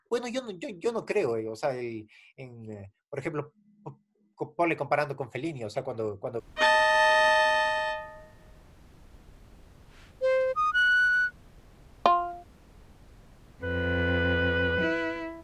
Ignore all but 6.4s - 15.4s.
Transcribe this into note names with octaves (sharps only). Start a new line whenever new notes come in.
D#5 A5
C5
D#6
F#6
F4
F2 B4
E4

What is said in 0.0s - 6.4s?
bueno, yo no, yo, yo no creo, eh, o sea, el- en, eh, por ejemplo, ponle comparando con Fellini, o sea, cuando, cuando